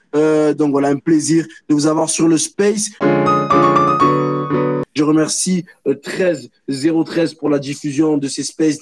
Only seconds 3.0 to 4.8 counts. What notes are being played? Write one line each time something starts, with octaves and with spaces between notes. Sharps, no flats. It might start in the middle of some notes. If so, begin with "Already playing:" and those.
D3 F3 G#3 C#4
D#6
D3 F3 G#3 C#4 D6
C#6
D6
D#6
D3 F#3 B3 C#6
D3 F#3 B3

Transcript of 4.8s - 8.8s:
Je remercie euh, 13 013 pour la diffusion de ces Space.